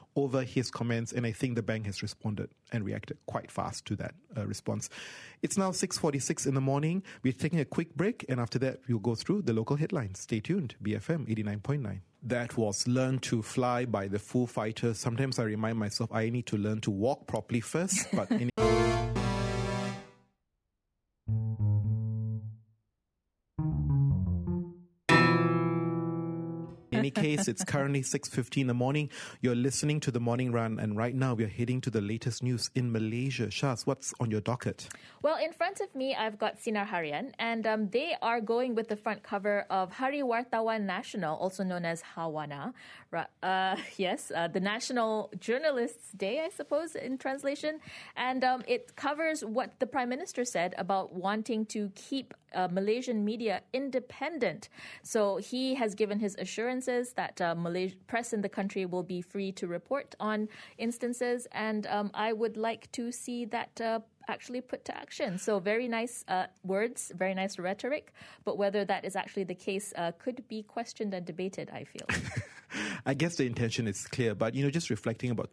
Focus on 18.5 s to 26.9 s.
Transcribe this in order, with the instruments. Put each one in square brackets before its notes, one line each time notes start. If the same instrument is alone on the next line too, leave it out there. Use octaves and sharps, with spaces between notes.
[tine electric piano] G#1 A#2 A4 [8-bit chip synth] A3 A#3 F4
[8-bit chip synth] B2 G3
[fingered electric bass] A2
G#2
A2
[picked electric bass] D#3
D2
C#3
F#2
F2
F3
[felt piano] B2 F3 F#4 [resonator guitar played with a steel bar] E3